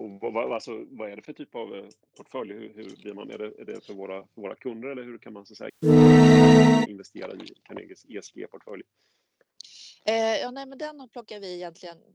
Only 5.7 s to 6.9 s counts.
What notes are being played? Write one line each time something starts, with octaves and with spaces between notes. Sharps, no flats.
D#3 A3 B3 A4 A#5 B6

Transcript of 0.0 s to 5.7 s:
vad, alltså, vad är det för typ av eh, portfölj? Hur, hur blir man? Är det, är det för, våra, för våra kunder eller hur kan man så säga,